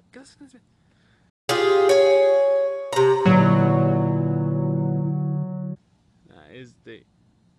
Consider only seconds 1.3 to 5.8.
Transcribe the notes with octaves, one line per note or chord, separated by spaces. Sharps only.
F4 G4 G#4
C#5 G#5
C3 A#5
A#2 D3 E3 F#3 D#4